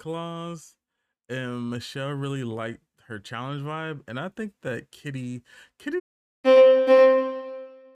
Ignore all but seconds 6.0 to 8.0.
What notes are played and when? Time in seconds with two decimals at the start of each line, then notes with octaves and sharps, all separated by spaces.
6.45 C4
6.88 C4